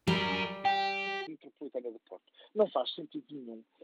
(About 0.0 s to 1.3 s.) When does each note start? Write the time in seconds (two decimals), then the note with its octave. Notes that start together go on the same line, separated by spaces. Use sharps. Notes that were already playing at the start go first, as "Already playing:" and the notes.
0.07 F#3 G3 A#4
0.65 G4 G5